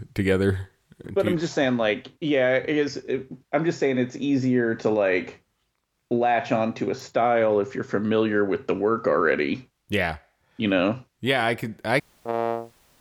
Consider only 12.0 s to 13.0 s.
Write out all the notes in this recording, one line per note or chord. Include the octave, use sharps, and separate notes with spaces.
A#2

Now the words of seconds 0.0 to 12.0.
together. But I'm just saying, like, yeah, it is. It, I'm just saying it's easier to like latch onto a style if you're familiar with the work already. Yeah, You know? yeah, I could I